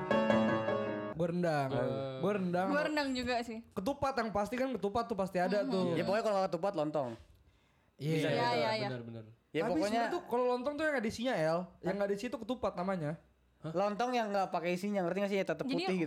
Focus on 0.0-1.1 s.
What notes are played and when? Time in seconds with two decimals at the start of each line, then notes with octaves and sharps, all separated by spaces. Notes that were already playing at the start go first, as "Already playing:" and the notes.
Already playing: D#3 F#3
0.11 A3 C#5
0.29 A2 C#5
0.48 A2 C#5
0.68 G#3 C#5
0.86 D#4